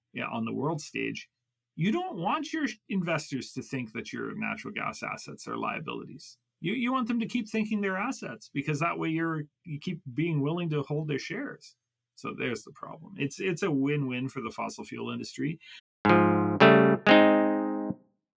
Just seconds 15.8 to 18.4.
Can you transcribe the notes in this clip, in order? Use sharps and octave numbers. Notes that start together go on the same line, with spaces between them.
G#2 F3
C#3 G3 A3
G#3 C4 D#4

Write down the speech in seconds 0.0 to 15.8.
on the world stage, you don't want your investors to think that your natural gas assets are liabilities. You, you want them to keep thinking they're assets because that way you're you keep being willing to hold their shares. So there's the problem. It's it's a win-win for the fossil fuel industry,